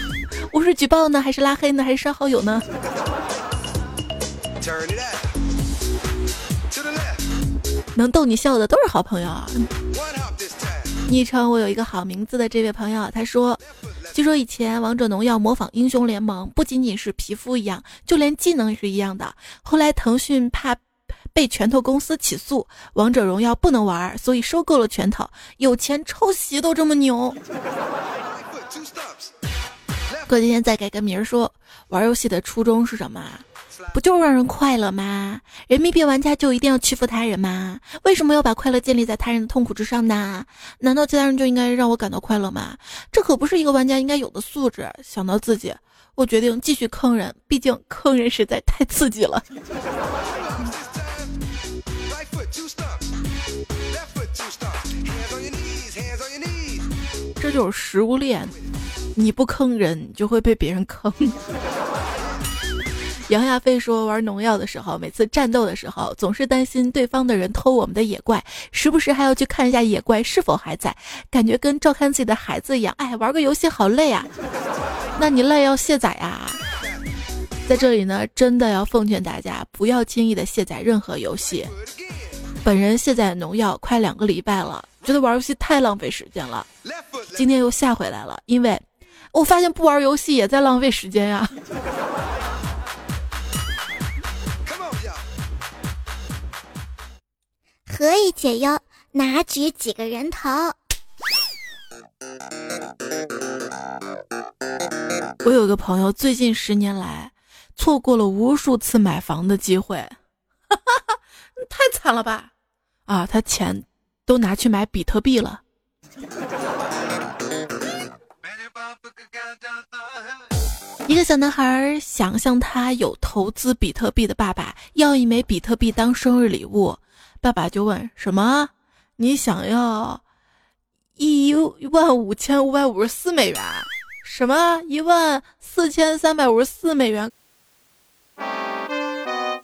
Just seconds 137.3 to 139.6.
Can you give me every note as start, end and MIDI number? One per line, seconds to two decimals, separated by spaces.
138.39 138.85 55
138.39 138.85 57
138.39 138.85 60
138.39 138.85 61
138.39 138.85 63
138.39 138.85 67
138.89 139.21 62
138.89 139.21 72
139.26 139.55 59
139.26 139.55 60
139.26 139.55 66
139.26 139.55 75